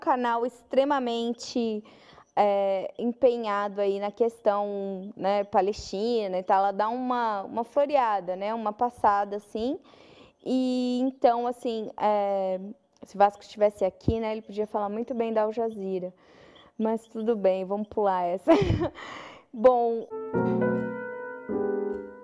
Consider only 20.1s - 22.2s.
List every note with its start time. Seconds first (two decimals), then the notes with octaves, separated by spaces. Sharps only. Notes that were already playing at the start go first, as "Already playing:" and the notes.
Already playing: A4
20.33 B2 F#3 A3 C4 A#4
20.61 B4
21.49 G#3 B3 D4 G4